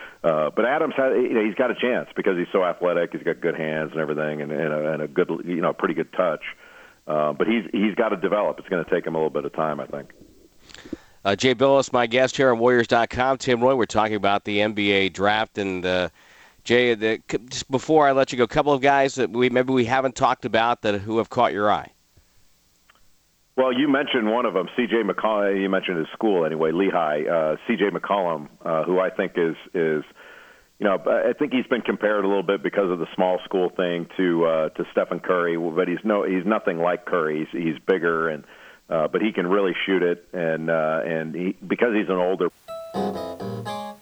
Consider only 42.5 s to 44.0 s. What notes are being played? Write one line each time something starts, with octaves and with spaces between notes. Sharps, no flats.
E5
C2 G2 F3 G#3 F#4
F2 E3 D#5
A#1 G2
G#3 G#4 C#5 C6 D6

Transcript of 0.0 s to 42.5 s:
uh, but Adams had you know he's got a chance because he's so athletic. He's got good hands and everything, and, and, a, and a good you know pretty good touch. Uh, but he's he's got to develop. It's going to take him a little bit of time, I think. Uh, Jay Bilas, my guest here on Warriors.com. Tim Roye, we're talking about the NBA draft. And uh, Jay, the, just before I let you go, a couple of guys that we maybe we haven't talked about that who have caught your eye. Well, you mentioned one of them, C.J. McCollum. You mentioned his school anyway, Lehigh. Uh, C.J. McCollum, uh, who I think is is, you know, I think he's been compared a little bit because of the small school thing to uh, to Stephen Curry, but he's no he's nothing like Curry. He's, he's bigger and uh, but he can really shoot it, and uh, and he, because he's an older